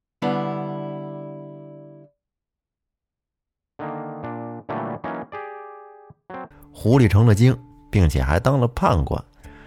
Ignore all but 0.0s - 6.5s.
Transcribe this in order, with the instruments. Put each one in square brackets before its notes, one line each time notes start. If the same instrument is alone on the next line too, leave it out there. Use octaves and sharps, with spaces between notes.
[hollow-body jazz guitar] D3 G3 B3 D4 E4
[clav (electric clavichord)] D3 D#3 A#3
A#2 D4
A#2 D3 E3 F#3 G3 A3
E3 F#3 A#3 C#4 D#4
G4 G#4 D5
F#3 C4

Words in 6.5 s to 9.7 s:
狐狸成了精，并且还当了判官。